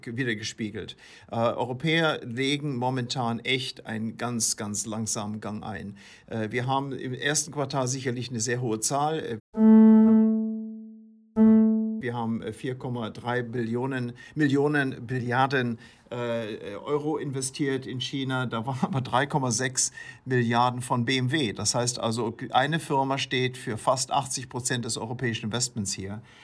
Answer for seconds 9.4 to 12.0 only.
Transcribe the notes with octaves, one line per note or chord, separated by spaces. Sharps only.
A3
A3